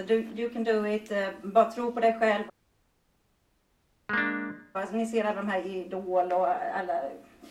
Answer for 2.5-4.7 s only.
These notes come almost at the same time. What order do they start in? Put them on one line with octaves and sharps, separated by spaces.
G#3 A#3 D4